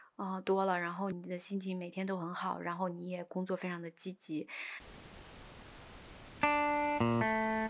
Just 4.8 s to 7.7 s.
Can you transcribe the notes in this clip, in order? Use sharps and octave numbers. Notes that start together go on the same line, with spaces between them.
D4
A#2
A3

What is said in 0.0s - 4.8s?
啊多了，然后你的心情每天都很好，然后你也工作非常的积极，